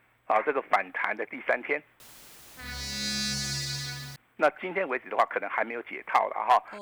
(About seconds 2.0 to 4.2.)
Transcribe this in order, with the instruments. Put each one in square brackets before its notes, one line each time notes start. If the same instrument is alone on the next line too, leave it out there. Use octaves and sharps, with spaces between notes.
[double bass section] C#2 [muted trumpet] B3